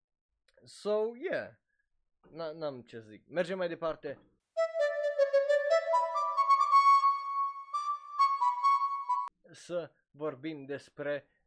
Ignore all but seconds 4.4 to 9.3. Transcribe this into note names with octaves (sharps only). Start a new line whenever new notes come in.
E5
D5
D5
C#5
C#5
D5
E5
B5
D6
C#6
C#6
D6
C#6
D6
C#6
B5
C#6
B5